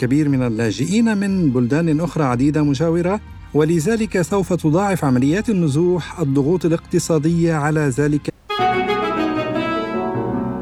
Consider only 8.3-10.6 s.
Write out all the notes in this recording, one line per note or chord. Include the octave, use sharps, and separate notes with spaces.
G#4
C2 F#4
F#4
C3
G#4
A3
E4
F#3 D#4
C2 D#4
C3 E4
A3
F#3
C2
C3